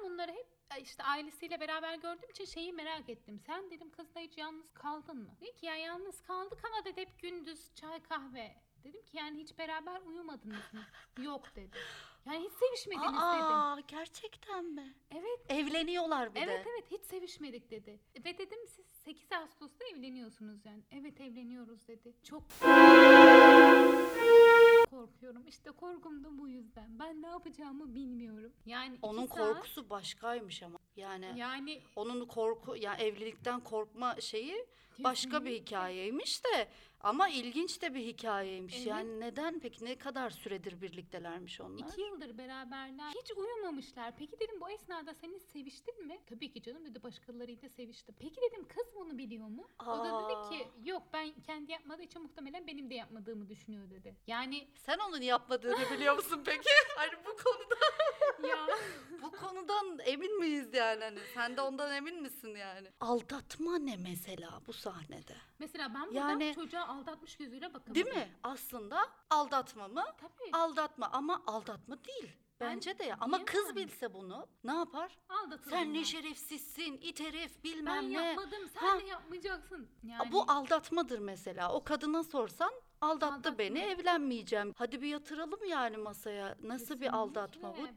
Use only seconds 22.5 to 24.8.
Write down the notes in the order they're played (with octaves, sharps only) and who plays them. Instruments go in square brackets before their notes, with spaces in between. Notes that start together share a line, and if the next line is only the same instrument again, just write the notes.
[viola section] C#4 E4 F4 B4 C5 G#5
A#4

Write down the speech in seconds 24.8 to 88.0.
korkuyorum. İşte korkum da bu yüzden. Ben ne yapacağımı bilmiyorum. Yani Onun saat- korkusu başkaymış ama. Yani yani onun korku yani evlilikten korkma şeyi başka bir hikayeymiş de ama ilginç de bir hikayeymiş. Evet. Yani neden peki ne kadar süredir birliktelermiş onlar? iki yıldır beraberler. Hiç uyumamışlar. Peki dedim bu esnada sen hiç seviştin mi? Tabii ki canım dedi başkalarıyla seviştim. Peki dedim kız bunu biliyor mu? O da Aa. dedi ki yok ben kendi yapmadığı için muhtemelen benim de yapmadığımı düşünüyor dedi. Yani Sen onun yapmadığını biliyor musun peki? Hani bu konuda ya bu konudan emin miyiz yani hani? Sen de ondan emin misin yani? Aldatma ne mesela bu sahnede? mesela ben burada Yani- çocuğa aldatmış gözüyle bakamadım. Değil mi? Aslında aldatma mı? Tabii. Aldatma ama aldatma değil. Bence de ya. Ama kız bilse bunu ne yapar? Aldatıldım Sen ne ben. şerefsizsin, it herif Ben bilmem ne. yapmadım sen Ha. de yapmayacaksın. Yani Bu aldatmadır mesela. O kadına sorsan Aldattı beni, evlenmeyeceğim. Hadi bir yatıralım yani masaya. Nasıl Kesinlikle. bir aldatma bu?